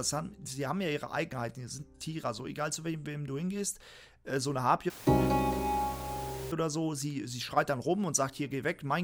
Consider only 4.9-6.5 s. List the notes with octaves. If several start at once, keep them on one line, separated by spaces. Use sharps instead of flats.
C2 C3 F#3 C4 C#4 D#4
C#4
C#4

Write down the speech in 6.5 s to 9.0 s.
oder so, sie, sie schreit dann rum und sagt: Hier, geh weg, mein